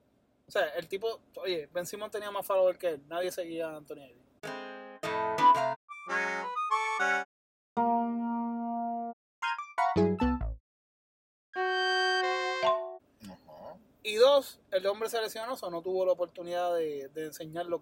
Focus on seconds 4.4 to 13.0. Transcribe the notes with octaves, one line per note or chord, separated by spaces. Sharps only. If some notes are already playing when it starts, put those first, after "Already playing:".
G#3 A#3 C4
F2 A2 A3 A4 D#5
B3 C4 D4 E4 B4
C3 A3 F5 A#5
D6
F#3 G#3 C#4
B4
D#6
A4 C#6 D6
G3 C#4 F#5
A#3
A#5 C6 F6 G6 G#6 D#7
D6
F5 F#5 A#5 B5 C#6
G2 F#3 E4 G#4
C2 B3 A5 E6
A1
F#4 G6
C5
E5 A5 C6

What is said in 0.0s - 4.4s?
O sea, el tipo, oye, Ben Simmons tenía más follower que él. Nadie seguía a Anthony Davis.